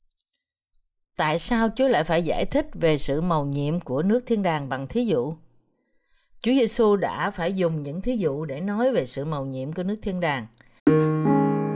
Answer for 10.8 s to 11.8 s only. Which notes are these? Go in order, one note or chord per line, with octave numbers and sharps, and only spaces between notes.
D#3
G#3 C#4